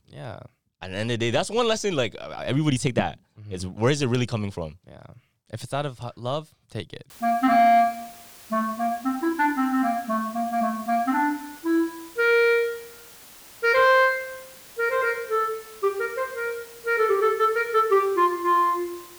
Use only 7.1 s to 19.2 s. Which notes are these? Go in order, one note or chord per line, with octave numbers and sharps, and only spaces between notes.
A#3
C4
A#3
A3
A#3
C4
E4
D4
C4
C4
A#3
A3
A#3
A#3
A3
A#3
C4
D4
E4
A#4
A#4
C5
A#4
C5
A#4
A4
G4
A#4
C5
A#4
A#4
A4
G4
A4
A4
A#4
A4
G4
F4
F4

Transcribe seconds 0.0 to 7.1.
Yeah, At the end of the day, that's one lesson. Like uh, everybody take that. Mm-hmm. Is where is it really coming from? yeah. If it's out of love, take it.